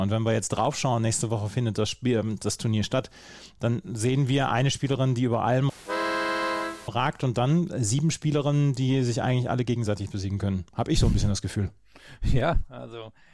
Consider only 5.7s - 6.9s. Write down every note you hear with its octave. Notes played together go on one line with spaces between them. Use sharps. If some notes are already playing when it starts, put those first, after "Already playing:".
G#3 E4 C5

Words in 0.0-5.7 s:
Und wenn wir jetzt draufschauen, nächste Woche findet das, Spiel, ähm, das Turnier statt, dann sehen wir eine Spielerin, die über allem